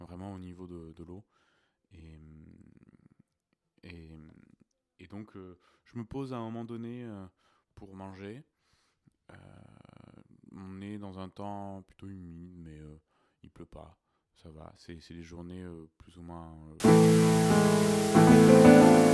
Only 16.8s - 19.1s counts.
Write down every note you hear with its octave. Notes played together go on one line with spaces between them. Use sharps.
A2 E3 A3
G#3
A2 E3 A3
B3
A3
A3 C4
B3 D4
D4 F4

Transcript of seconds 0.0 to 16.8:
vraiment au niveau de, de l'eau. Et, et, et donc, euh, je me pose à un moment donné euh, pour manger. Euh, on est dans un temps plutôt humide, mais il pleut pas. Ça va. C'est les journées plus ou moins